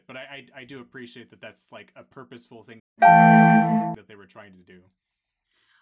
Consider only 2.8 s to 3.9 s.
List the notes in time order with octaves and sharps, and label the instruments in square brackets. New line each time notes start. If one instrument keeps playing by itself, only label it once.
[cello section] E3 A3 [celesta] F5 A5 [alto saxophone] G5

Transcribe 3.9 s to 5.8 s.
that they were trying to do.